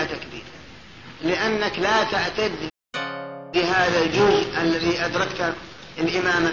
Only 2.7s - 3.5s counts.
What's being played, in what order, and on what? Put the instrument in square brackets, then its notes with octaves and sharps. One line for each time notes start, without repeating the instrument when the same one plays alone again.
[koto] C#3 F3 D5 D#5 F#5